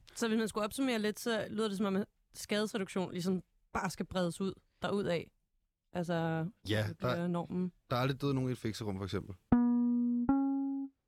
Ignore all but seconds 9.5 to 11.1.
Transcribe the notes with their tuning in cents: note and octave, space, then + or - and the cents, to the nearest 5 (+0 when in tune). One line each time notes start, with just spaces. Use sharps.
B3 -40
C#4 -20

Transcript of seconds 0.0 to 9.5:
Så hvis man skulle opsummere lidt, så lyder det som om, at skadesreduktion ligesom bare skal bredes ud derudad. Altså, Ja, det der, normen. der er aldrig død nogen i et fikserum, for eksempel.